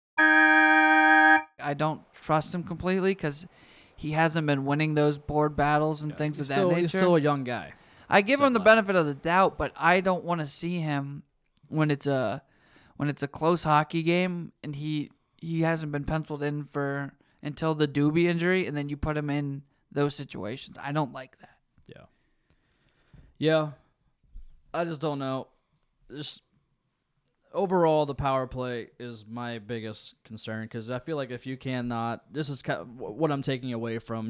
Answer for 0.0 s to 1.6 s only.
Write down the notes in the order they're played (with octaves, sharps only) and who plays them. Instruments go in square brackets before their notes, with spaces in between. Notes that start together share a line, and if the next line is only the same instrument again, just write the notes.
[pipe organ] D#4 G5 G#6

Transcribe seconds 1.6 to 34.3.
I don't trust him completely because he hasn't been winning those board battles and Yeah. things of that still, nature. He's still a young guy. I give him the benefit of the doubt, but I don't want to see him when it's a when it's a close hockey game and he he hasn't been penciled in for until the Doobie injury, and then you put him in those situations. I don't like that. Yeah. Yeah. I just don't know. Just overall, the power play is my biggest concern because I feel like if you cannot, this is kind of what I'm taking away from